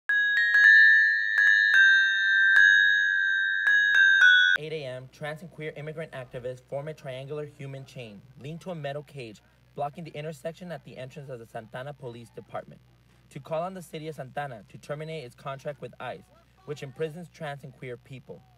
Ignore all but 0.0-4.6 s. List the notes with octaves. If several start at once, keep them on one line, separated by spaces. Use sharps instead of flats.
G#6
A#6
G#6
A6
G#6
A6
G6
G#6
G#6
G6
F#6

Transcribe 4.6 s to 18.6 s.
8 a.m., trans and queer immigrant activists form a triangular human chain linked to a metal cage blocking the intersection at the entrance of the Santa Ana Police Department to call on the city of Santa Ana to terminate its contract with ICE, which imprisons trans and queer people